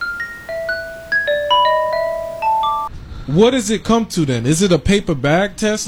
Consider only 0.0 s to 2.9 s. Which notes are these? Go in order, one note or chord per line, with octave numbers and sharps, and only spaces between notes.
F6
A#6
E5
F#6
G#6
D5
B5
D#5
E5
A5
D6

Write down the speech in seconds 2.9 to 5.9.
What does it come to then? Is it a paper bag test?